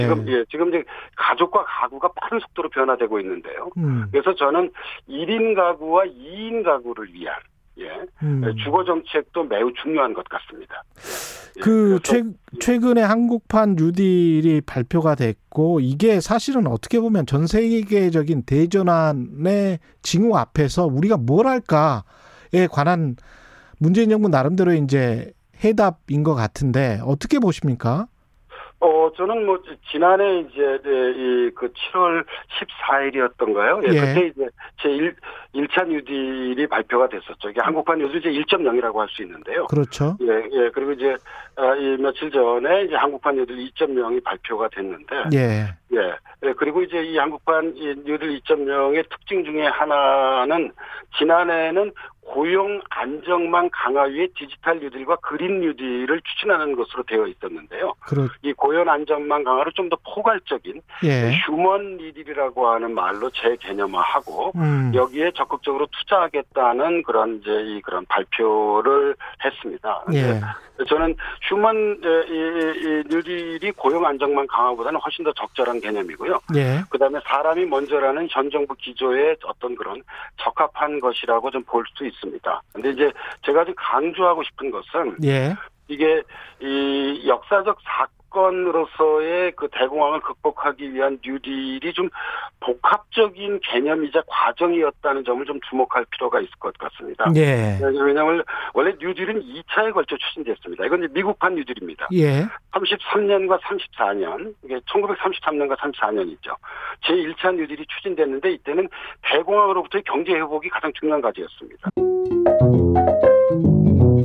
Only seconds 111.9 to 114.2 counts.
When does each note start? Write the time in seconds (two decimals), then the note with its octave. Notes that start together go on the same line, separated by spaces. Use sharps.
111.97 F#4
112.31 F4
112.46 D#5
112.60 B2
112.74 F2
112.95 F#5
113.07 D#5
113.23 C5
113.50 E3
113.64 G#1
113.86 F#1
114.00 B2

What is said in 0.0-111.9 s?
예. 지금 예, 지금 이제 가족과 가구가 빠른 속도로 변화되고 있는데요. 음. 그래서 저는 1인 가구와 2인 가구를 위한 예, 음. 주거 정책도 매우 중요한 것 같습니다. 예, 그 최, 최근에 한국판 뉴딜이 발표가 됐고 이게 사실은 어떻게 보면 전 세계적인 대전환의 징후 앞에서 우리가 뭘 할까에 관한 문재인 정부 나름대로 이제 해답인 것 같은데 어떻게 보십니까? 어, 저는 뭐, 지난해 이제, 이, 그 7월 14일이었던가요? 예, 예. 그때 이제 제 1, 1차 뉴딜이 발표가 됐었죠. 이게 한국판 뉴딜 이제 1.0이라고 할 수 있는데요. 그렇죠. 예, 예. 그리고 이제, 아, 이 며칠 전에 이제 한국판 뉴딜 2.0이 발표가 됐는데, 예. 예. 예, 그리고 이제 이 한국판 이 뉴딜 2.0의 특징 중에 하나는 지난해에는 고용 안전망 강화 위에 디지털 뉴딜과 그린 뉴딜을 추진하는 것으로 되어 있었는데요. 그렇 이 고용 안전망 강화를 좀 더 포괄적인 예. 휴먼 뉴딜이라고 하는 말로 재개념화하고 음. 여기에 적극적으로 투자하겠다는 그런 이제 이 그런 발표를 했습니다. 예. 저는 휴먼 뉴딜이 고용 안전망 강화보다는 훨씬 더 적절한 개념이고요. 예. 그다음에 사람이 먼저라는 현 정부 기조의 어떤 그런 적합한 것이라고 좀 볼 수 있습니다. 근데 이제 제가 좀 강조하고 싶은 것은 예. 이게 이 역사적 사건으로서의 그 대공황을 극복하기 위한 뉴딜이 좀 복합 적인 개념이자 과정이었다는 점을 좀 주목할 필요가 있을 것 같습니다. 예. 왜냐하면 원래 뉴딜은 2차에 걸쳐 추진됐습니다. 이건 이제 미국판 뉴딜입니다. 예. 33년과 34년, 이게 1933년과 34년이죠. 제1차 뉴딜이 추진됐는데 이때는 대공황으로부터의 경제 회복이 가장 중요한 과제였습니다.